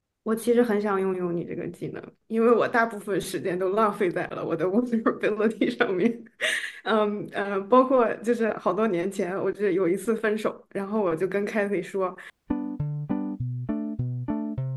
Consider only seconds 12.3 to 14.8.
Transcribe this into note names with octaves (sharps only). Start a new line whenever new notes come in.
G3 B3 D4
D3
G3 B3 D4
B2
A3 D4
B2
A3 D4
C3